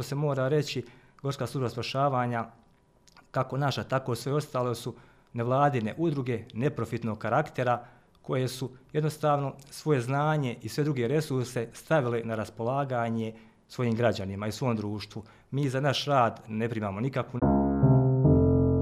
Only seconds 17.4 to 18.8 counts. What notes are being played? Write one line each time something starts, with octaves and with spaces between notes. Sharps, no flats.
C#2
C3
F1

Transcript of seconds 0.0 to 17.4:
se mora reći, Gorska služba spašavanja, kako naša, tako sve ostale su nevladine udruge neprofitnog karaktera, koje su jednostavno svoje znanje i sve druge resurse stavile na raspolaganje svojim građanima i svom društvu. Mi za naš rad ne primamo nikakvu